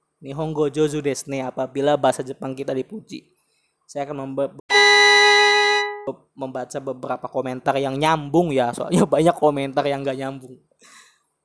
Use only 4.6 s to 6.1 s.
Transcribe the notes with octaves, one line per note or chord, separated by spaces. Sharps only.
G#4 B5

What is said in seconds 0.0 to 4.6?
Nihongo Jozu desne apabila bahasa Jepang kita dipuji. Saya akan